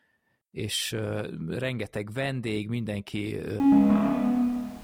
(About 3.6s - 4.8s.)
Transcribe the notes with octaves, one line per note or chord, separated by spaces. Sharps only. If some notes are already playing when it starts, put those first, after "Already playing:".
Already playing: C#4
G#3
B3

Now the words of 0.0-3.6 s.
és rengeteg vendég, mindenki